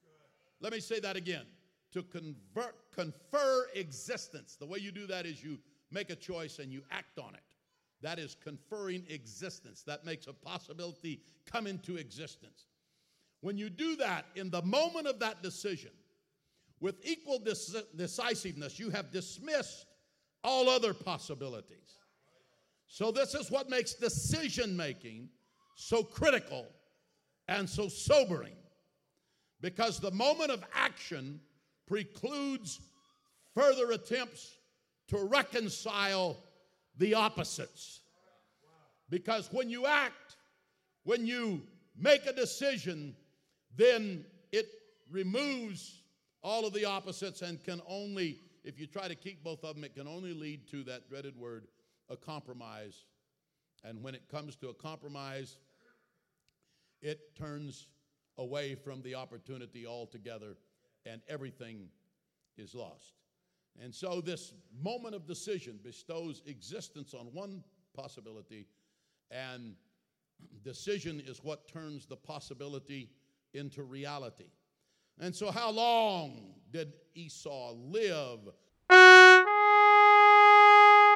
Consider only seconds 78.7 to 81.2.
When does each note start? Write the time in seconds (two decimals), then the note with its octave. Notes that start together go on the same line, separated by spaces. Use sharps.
78.91 F#4
79.47 G#4